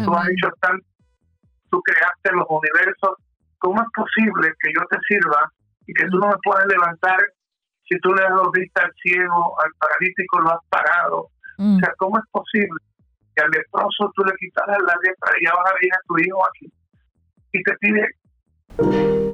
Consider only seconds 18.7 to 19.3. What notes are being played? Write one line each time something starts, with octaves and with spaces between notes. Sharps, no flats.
C3 D#3 G3 A#4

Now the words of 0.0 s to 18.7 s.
tú has hecho tanto, tú creaste los universos, ¿cómo es posible que yo te sirva y que tú no me puedas levantar si tú le das dos vistas al ciego, al paralítico lo has parado? Mm. O sea, ¿cómo es posible que al leproso tú le quitas la lepra y ya vas a ver a tu hijo aquí? Y te pide